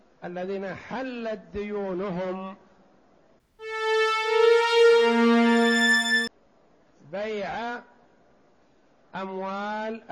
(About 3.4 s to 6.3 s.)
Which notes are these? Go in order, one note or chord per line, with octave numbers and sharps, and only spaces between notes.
A4
A#4
A#3
A6